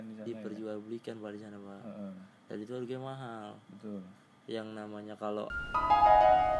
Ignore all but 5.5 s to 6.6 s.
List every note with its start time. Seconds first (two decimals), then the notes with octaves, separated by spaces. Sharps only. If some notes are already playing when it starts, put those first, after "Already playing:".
Already playing: F6
5.74 B5 D#6
5.90 F5 G#5
6.06 D#5 F#5
6.21 D#5 F#5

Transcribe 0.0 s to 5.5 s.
di sana ya? diperjualbelikan pak di sana pak. Heeh, dan itu harganya mahal. Betul. Yang namanya kalau